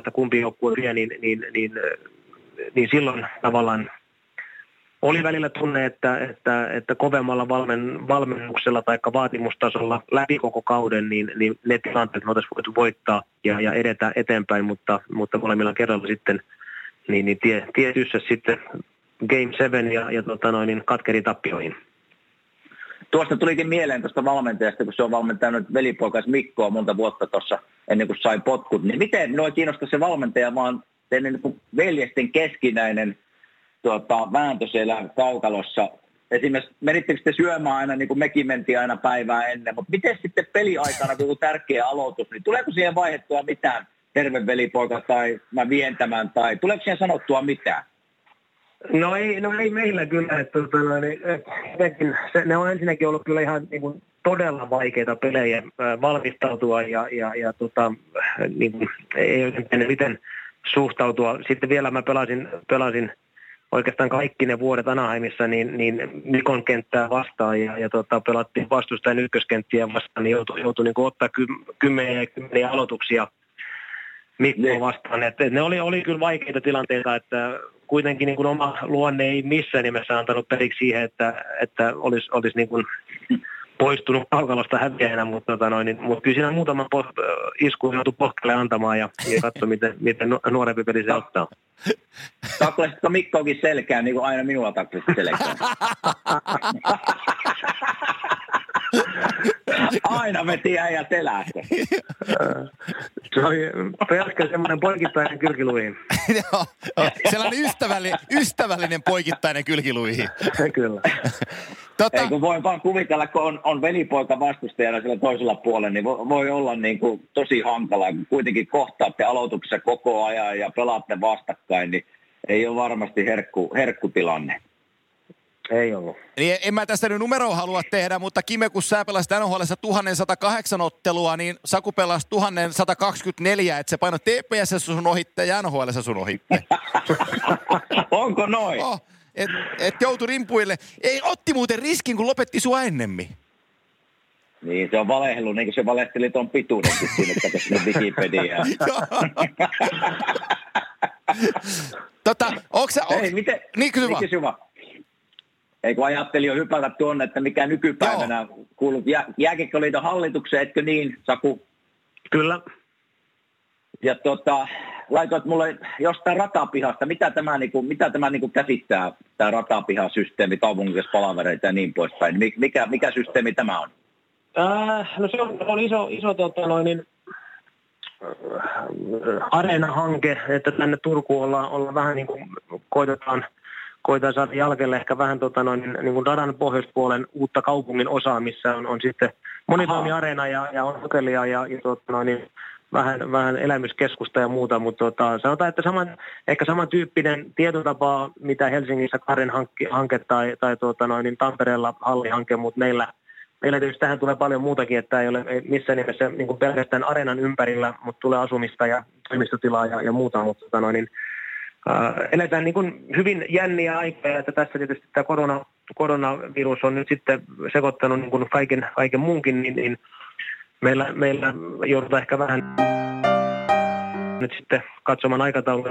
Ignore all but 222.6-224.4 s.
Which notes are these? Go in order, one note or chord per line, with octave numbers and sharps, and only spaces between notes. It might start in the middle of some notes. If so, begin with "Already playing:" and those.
Already playing: C2
C3 D#5 G5
C2 D5 F5
G2 D#5 G5
G2